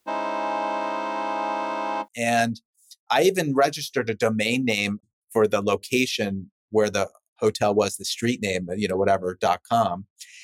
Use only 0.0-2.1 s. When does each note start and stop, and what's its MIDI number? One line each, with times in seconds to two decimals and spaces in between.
0.07 2.01 56
0.07 2.01 61
0.07 2.01 63
0.07 2.01 64
0.07 2.01 72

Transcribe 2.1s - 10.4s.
And I even registered a domain name for the location where the hotel was, the street name, you know, whatever, dot com.